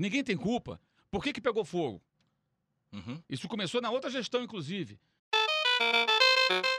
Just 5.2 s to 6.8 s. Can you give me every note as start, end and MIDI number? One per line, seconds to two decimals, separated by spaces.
5.33 5.45 69
5.48 5.62 75
5.65 5.78 71
5.80 5.90 58
5.93 6.02 58
6.08 6.17 69
6.20 6.33 72
6.36 6.48 72
6.49 6.58 54
6.64 6.75 72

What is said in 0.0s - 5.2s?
Ninguém tem culpa. Por que, que pegou fogo? Uhum. Isso começou na outra gestão, inclusive.